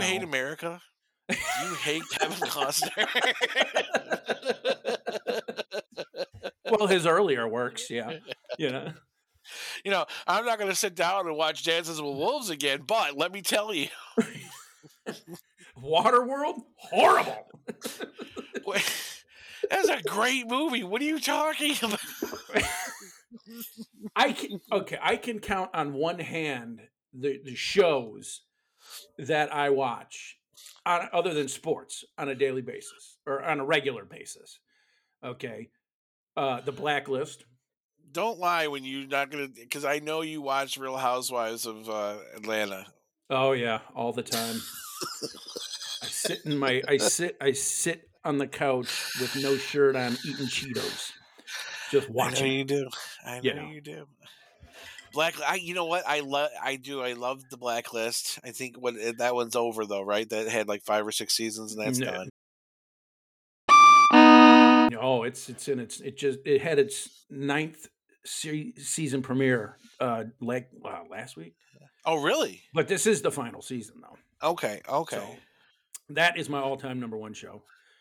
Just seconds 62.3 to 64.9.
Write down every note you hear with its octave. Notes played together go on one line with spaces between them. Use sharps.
D6
B3 D#4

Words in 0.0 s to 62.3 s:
hate America? You hate Kevin Costner? well, his earlier works, yeah. You know. You know, I'm not going to sit down and watch Dances with Wolves again, but let me tell you. Waterworld? Horrible. That's a great movie. What are you talking about? I can okay, I can count on one hand the, the shows that I watch on, other than sports on a daily basis or on a regular basis. Okay. Uh the blacklist. Don't lie when you're not gonna because I know you watch Real Housewives of uh, Atlanta. Oh yeah, all the time. I sit in my I sit I sit on the couch with no shirt on, eating Cheetos, just watching. I know you do. I know you, know. you do. Black, I, you know what? I love, I do. I love the Blacklist. I think when eh, that one's over though, right? That had like five or six seasons, and that's no, done.